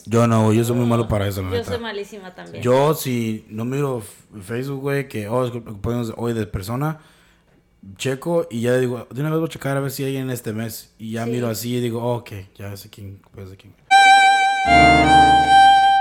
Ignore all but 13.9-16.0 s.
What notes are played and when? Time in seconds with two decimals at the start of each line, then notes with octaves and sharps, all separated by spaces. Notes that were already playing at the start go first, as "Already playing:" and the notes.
Already playing: G5
14.68 D2 C3 D#3 F5
15.07 G5
15.47 G5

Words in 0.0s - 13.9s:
Yo no, yo soy muy malo para eso, la Yo neta. soy malísima también. Yo, si no miro Facebook, güey, que oh, es hoy de persona, checo y ya digo, de una vez voy a checar a ver si hay en este mes. Y ya Sí. miro así y digo, oh, ok, ya sé quién, pues sé quién.